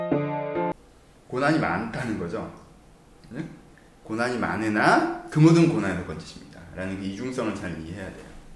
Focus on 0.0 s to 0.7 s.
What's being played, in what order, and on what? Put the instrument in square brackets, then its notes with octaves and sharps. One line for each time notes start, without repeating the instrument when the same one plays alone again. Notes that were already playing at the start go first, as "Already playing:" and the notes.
Already playing: [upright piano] F3 D#5
D3
F3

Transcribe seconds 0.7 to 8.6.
고난이 많다는 거죠. 네? 고난이 많으나 그 모든 고난에서 건지십니다. 라는 그 이중성을 잘 이해해야 돼요.